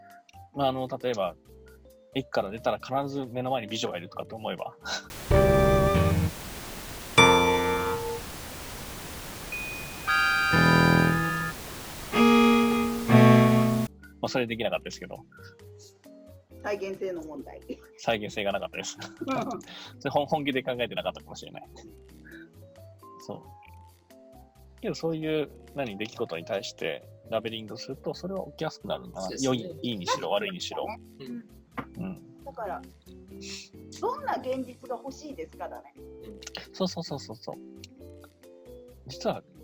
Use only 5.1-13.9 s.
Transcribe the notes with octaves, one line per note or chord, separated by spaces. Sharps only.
D1 C2 G4 D5 D6
F2 G#2 D#3
F2 A#4 A5 D6
D#7
G5 D#6 F6 G#6
E1 E3 A6
A#3 G#4
B2 A3